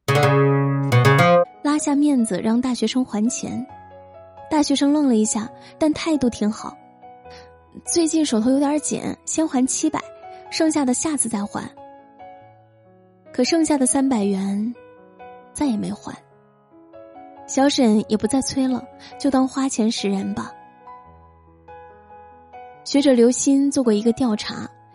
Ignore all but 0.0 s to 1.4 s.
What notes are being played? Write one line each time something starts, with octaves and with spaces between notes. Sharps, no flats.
C#3
D3
C#3
B2
C#3
F3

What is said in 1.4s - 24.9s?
拉下面子让大学生还钱。大学生愣了一下，但态度挺好。最近手头有点紧，先还七百，剩下的下次再还。可剩下的三百元，再也没还。小沈也不再催了，就当花钱识人吧。学者刘鑫做过一个调查，